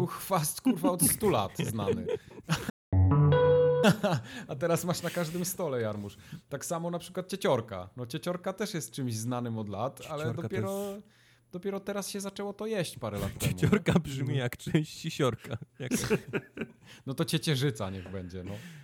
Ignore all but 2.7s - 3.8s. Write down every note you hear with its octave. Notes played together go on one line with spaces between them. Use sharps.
F#2
D3
B4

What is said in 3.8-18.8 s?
A teraz masz na każdym stole jarmuż. Tak samo na przykład cieciorka. No cieciorka też jest czymś znanym od lat, cieciorka ale dopiero... Dopiero teraz się zaczęło to jeść parę lat temu. Cieciorka brzmi jak część sisiorka. No to ciecierzyca niech będzie, no.